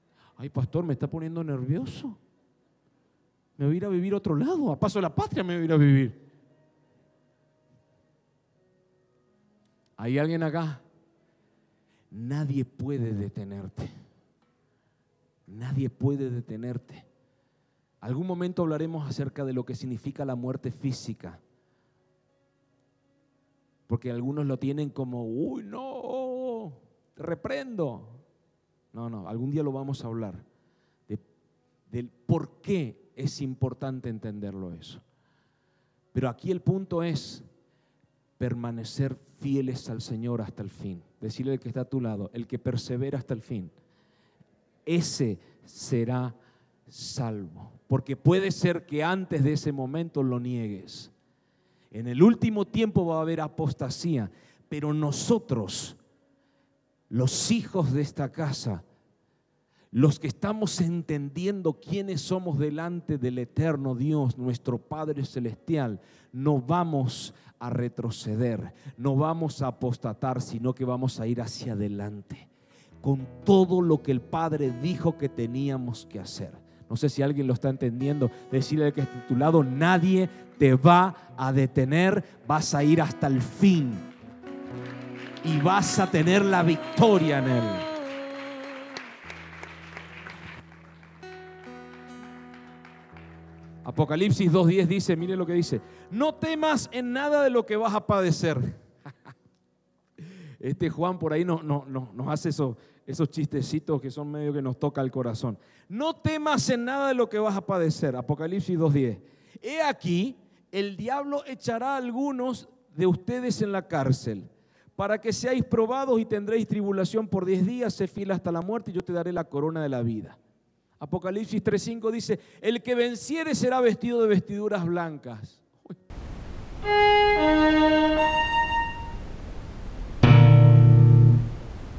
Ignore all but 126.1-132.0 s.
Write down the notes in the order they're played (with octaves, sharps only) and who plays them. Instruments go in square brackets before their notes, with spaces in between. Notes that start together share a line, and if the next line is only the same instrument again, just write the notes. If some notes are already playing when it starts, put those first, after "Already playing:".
[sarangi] G#4
D#4
A#5
[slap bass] A#2 D3 D#3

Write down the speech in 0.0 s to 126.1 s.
Ay, pastor, me está poniendo nervioso. Me voy a ir a vivir a otro lado. A paso de la patria me voy a ir a vivir. ¿Hay alguien acá? Nadie puede detenerte. Nadie puede detenerte. Algún momento hablaremos acerca de lo que significa la muerte física. Porque algunos lo tienen como, uy, no, te reprendo. No, no, algún día lo vamos a hablar. del por qué es importante entenderlo eso. Pero aquí el punto es permanecer fieles al Señor hasta el fin. Decirle al que está a tu lado, el que persevera hasta el fin, ese será salvo. Porque puede ser que antes de ese momento lo niegues. En el último tiempo va a haber apostasía, pero nosotros, los hijos de esta casa, los que estamos entendiendo quiénes somos delante del eterno Dios, nuestro Padre Celestial, no vamos a retroceder, no vamos a apostatar, sino que vamos a ir hacia adelante con todo lo que el Padre dijo que teníamos que hacer. No sé si alguien lo está entendiendo. Decirle que está a tu lado, nadie te va a detener, vas a ir hasta el fin y vas a tener la victoria en él. Apocalipsis 2.10 dice, mire lo que dice, no temas en nada de lo que vas a padecer. Este Juan por ahí no, no, no, nos hace eso, esos chistecitos que son medio que nos toca el corazón. No temas en nada de lo que vas a padecer. Apocalipsis 2.10. He aquí, el diablo echará a algunos de ustedes en la cárcel para que seáis probados y tendréis tribulación por diez días, se fila hasta la muerte y yo te daré la corona de la vida. Apocalipsis 3.5 dice, el que venciere será vestido de vestiduras blancas.